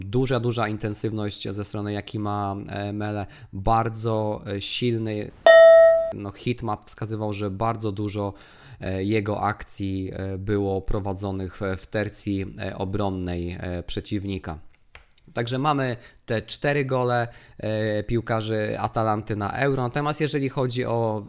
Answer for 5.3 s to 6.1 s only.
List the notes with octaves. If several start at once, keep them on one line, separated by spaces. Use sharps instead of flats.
E5